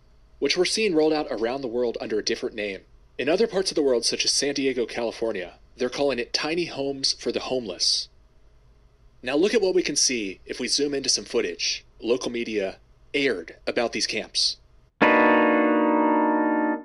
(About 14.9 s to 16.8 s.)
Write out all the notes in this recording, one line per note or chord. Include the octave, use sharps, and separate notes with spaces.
A#3 D4 D#4 F#4 B4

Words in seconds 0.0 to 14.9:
which we're seeing rolled out around the world under a different name. In other parts of the world, such as San Diego, California, they're calling it tiny homes for the homeless. Now, look at what we can see if we zoom into some footage local media aired about these camps.